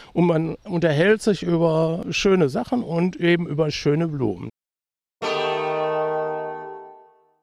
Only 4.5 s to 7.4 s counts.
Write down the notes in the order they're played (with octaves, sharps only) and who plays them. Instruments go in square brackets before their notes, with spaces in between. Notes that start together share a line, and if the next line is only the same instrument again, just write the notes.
[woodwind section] D#3 [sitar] A3 B3 G4